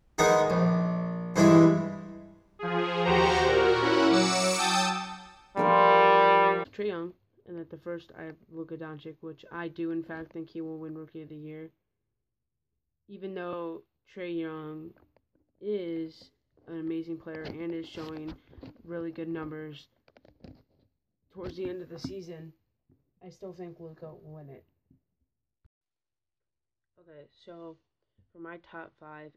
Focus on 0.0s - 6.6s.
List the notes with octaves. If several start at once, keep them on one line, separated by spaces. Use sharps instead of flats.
D#3 G#3 B3 D#4
A#1
G2 E3 G#3 E4
F3 G#4
D#2 F#4 G4 C5 A#5
A#2 F#4 A#4
C#4 E4 F#4 F#5
F#3 D6 E6 C#7 E7
G5 A5 D#6 E6 G6 A6
F3 G3 A#4 C6